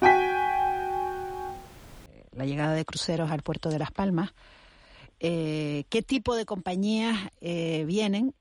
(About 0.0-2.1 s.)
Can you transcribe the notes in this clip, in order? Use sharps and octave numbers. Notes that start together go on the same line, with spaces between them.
F#4 G5 G#5 B6